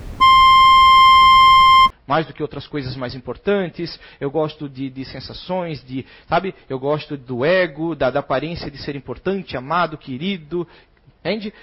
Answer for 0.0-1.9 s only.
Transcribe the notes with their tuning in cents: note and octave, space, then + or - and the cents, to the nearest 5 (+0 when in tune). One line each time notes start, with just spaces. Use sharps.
C6 +10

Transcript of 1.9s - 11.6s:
mais do que outras coisas mais importantes. Eu gosto de, de sensações, de, sabe? Eu gosto do ego, da, da aparência de ser importante, amado, querido. Entende?